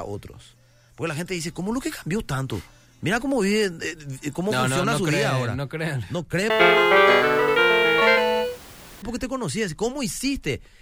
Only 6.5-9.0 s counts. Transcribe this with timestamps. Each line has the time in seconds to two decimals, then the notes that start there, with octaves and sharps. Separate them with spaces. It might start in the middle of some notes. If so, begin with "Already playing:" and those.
Already playing: A3
6.58 F3 G#4
6.75 F3
6.90 G3
6.96 G4
7.06 B2 G#4
7.22 D3 A4
7.38 B3
7.47 A4
7.53 F3 A#4
7.70 A3
7.85 E3
7.97 A3 C#5
8.07 C5
8.16 A3 B4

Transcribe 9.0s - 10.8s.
porque te conocías. ¿Cómo hiciste?